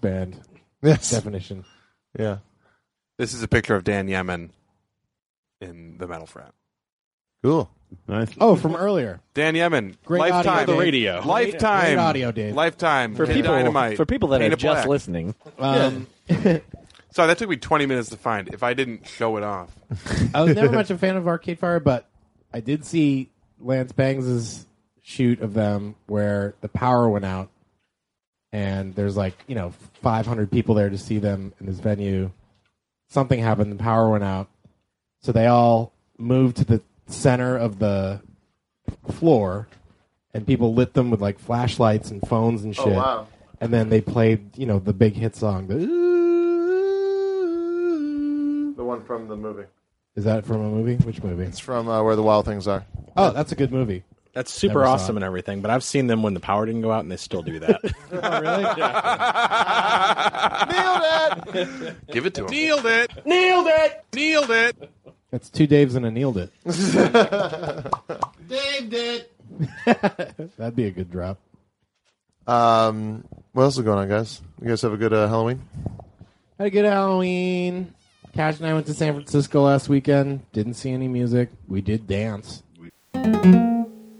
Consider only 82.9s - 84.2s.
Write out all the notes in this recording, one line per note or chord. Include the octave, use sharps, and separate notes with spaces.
C4
A3
G#4
F#3
A#3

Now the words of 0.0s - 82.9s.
band Yes. definition. Yeah. This is a picture of Dan Yemin in the metal frat. Cool. Nice. Oh, from earlier. Dan Yemin, Great lifetime, audio, Dave. radio. lifetime, Great audio, Dave. lifetime For Kid people, Dynamite, for people that are Painted just Black. listening. Um, Sorry, that took me 20 minutes to find. If I didn't show it off, I was never much a fan of Arcade Fire, but I did see Lance Bangs' shoot of them where the power went out, and there's like you know 500 people there to see them in this venue. Something happened, the power went out, so they all moved to the center of the floor, and people lit them with like flashlights and phones and shit. Oh, shit. wow. And then they played, you know, the big hit song. The, The one from the movie. is that from a movie? Which movie? It's from uh, Where the Wild Things Are. Oh, that's a good movie. That's super awesome it. and everything, but I've seen them when the power didn't go out, and they still do that. Oh, really? Nailed it. give it to him. Nailed it. Nailed it. Nailed it. That's two Daves and a Nailed It. Dave did. That'd be a good drop. Um, what else is going on, guys? You guys have a good uh, Halloween? Had a good Halloween. Cash and I went to San Francisco last weekend. Didn't see any music. We did dance. We